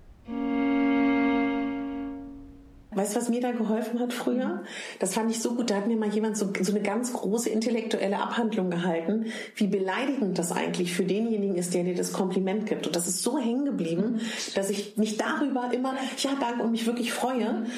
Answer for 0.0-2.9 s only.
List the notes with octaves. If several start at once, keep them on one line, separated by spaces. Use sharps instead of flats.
A#3 C#4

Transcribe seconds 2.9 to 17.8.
Weißt du, was mir da geholfen hat früher? Mhm. Das fand ich so gut. Da hat mir mal jemand so, so eine ganz große intellektuelle Abhandlung gehalten, wie beleidigend das eigentlich für denjenigen ist, der dir das Kompliment gibt. Und das ist so hängen geblieben, mhm. dass ich mich darüber immer, ja, danke und mich wirklich freue, mhm.